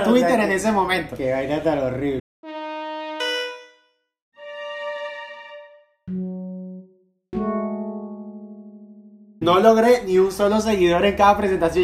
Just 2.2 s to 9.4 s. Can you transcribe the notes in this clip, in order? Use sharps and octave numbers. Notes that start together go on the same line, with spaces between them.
D#4
B4
D5 A#5
F#3
G#3 A3 F#4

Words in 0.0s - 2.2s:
mi Twitter en ese momento. Qué vaina tan horrible.